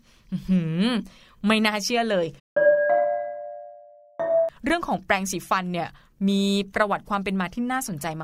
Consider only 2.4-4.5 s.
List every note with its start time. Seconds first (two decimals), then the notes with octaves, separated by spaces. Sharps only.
2.56 D5
2.90 F5
4.19 E5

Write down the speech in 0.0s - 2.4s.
อื้อหือไม่น่าเชื่อเลย